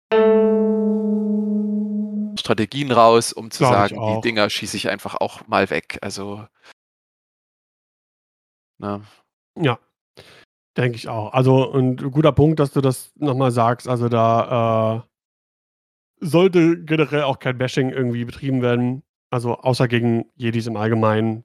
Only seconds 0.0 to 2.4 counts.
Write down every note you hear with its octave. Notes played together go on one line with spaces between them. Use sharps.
G#3 A3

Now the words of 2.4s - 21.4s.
Strategien raus, um zu Glaub sagen, die. Dinger schieße ich einfach auch mal weg. Also, na, Ja, denke ich auch. Also, und guter Punkt, dass du das nochmal sagst. Also, da äh, sollte generell auch kein Bashing irgendwie betrieben werden. Also, außer gegen Jedis im Allgemeinen.